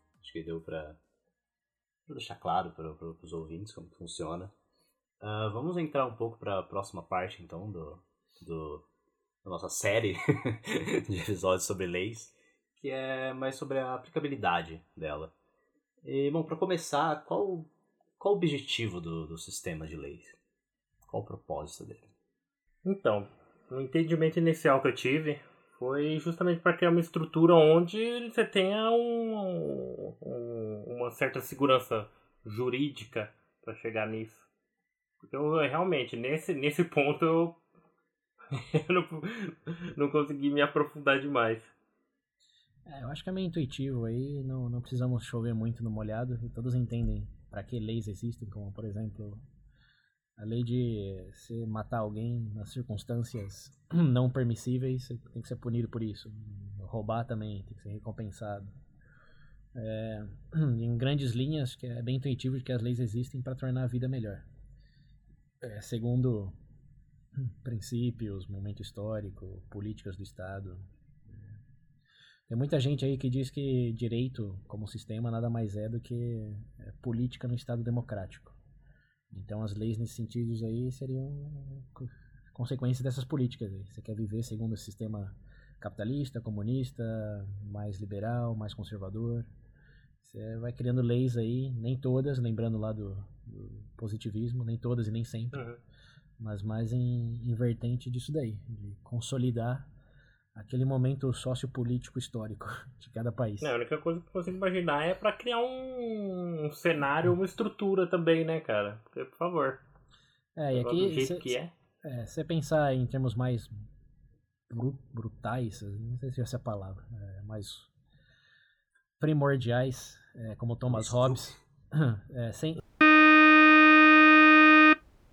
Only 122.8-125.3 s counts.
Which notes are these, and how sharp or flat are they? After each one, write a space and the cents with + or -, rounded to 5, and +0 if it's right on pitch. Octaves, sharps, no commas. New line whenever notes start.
D#4 -15